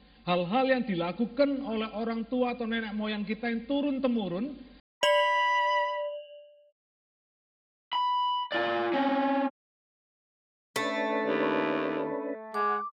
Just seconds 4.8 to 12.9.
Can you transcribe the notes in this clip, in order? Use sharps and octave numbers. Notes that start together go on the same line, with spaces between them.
D5 B5 F7 F#7
B5
F4 D5
C4 C#4
A3 C#4 D4 B4
D#2
G#3 F#5 D6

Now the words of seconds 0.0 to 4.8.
Hal-hal yang dilakukan oleh orang tua atau nenek moyang kita yang turun-temurun,